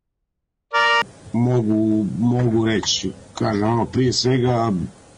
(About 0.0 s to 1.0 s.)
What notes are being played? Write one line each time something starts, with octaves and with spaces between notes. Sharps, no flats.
A#4 D5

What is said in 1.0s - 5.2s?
mogu, mogu reći. Kažem, ono, prije svega